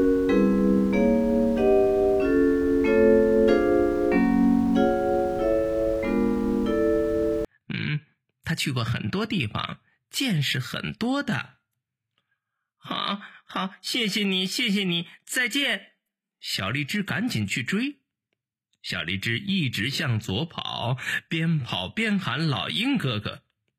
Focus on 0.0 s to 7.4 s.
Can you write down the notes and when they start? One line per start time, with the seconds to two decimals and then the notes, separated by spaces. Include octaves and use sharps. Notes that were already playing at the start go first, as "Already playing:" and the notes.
Already playing: C#4 F#4 A#4
0.29 G3 C4 E4 G#4 B4
0.93 A#3 D#4 G#4 C#5 F5
1.56 D4 G4 B4 D#5 F#5
2.20 C#4 F4 A4
2.84 A3 C4 F4 A4 C#5
3.48 D4 F4 G#4 C5 F5
4.12 F#3 A#3 C#4
4.75 F4 G#4 C#5 F#5
5.39 E4 A4 C#5 E5
6.03 G#3 B3 D4 F4 A#4
6.66 E4 A4 D5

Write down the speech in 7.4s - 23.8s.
嗯，他去过很多地方，见识很多的。好，好，谢谢你，谢谢你，再见。小荔枝赶紧去追。小荔枝一直向左跑，边跑边喊“老鹰哥哥”，